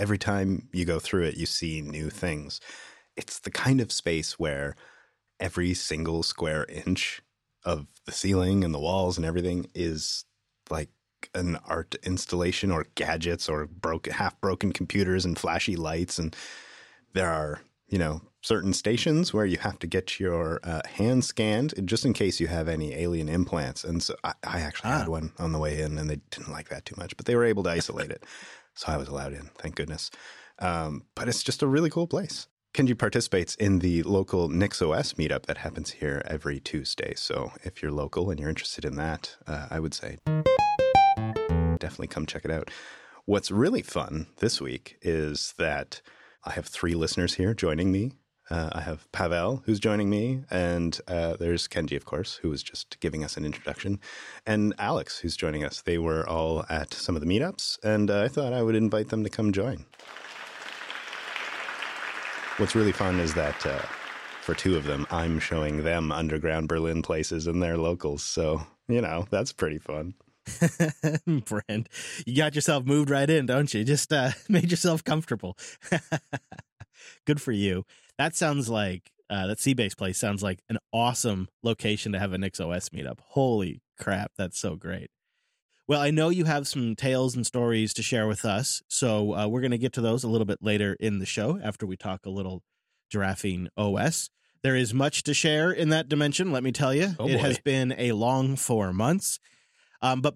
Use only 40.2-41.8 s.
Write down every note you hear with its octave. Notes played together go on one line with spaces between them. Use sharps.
D#3
C5
G#5
C5
G5
A2
A4
E2